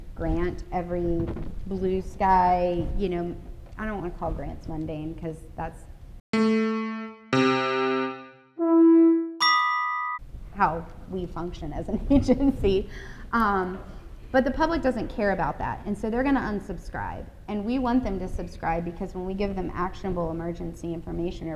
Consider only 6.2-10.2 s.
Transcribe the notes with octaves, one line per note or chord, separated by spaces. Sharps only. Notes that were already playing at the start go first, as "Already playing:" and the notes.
A3
C3
E4
B5 D6 D#6 B6